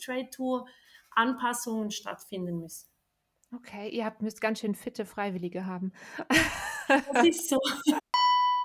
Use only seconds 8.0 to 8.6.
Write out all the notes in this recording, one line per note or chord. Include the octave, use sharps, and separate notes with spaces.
B5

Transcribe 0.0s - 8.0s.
Trade Tour Anpassungen stattfinden müssen. Okay, ihr habt, müsst ganz schön fitte Freiwillige haben. Das ist so.